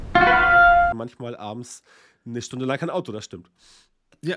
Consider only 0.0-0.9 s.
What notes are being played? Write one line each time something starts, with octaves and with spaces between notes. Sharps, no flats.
F4
F#4
B4
F5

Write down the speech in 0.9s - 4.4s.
manchmal abends eine Stunde lang kein Auto, das stimmt. Ja,